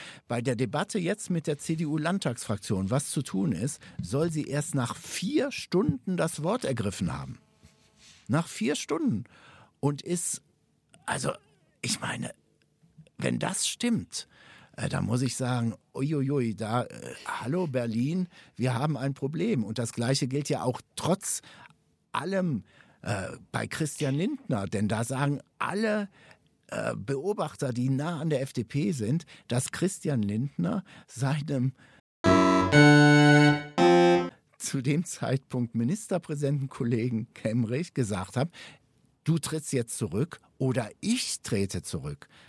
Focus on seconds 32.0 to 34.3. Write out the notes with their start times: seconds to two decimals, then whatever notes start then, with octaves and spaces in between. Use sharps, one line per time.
32.24 F#2 E4
32.72 D3 F#5 C#7
33.78 F3 C4